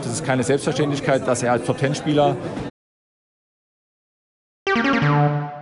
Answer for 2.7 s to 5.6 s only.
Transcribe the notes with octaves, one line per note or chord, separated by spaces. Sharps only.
G4
A#3
C#4
A#3
D3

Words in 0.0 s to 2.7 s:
Es ist keine Selbstverständlichkeit, dass er als Top-10-Spieler